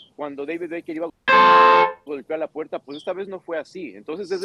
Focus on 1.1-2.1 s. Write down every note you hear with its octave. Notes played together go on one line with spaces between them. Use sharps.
A4 C5